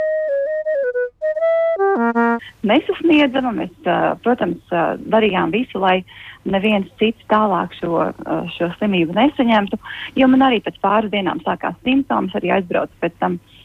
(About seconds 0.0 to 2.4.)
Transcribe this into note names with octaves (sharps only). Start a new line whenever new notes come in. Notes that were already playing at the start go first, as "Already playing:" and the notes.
Already playing: D#5
C#5
D#5
D#5
C#5
B4
B4
D#5
D#5
E5
G4
A#3
A#3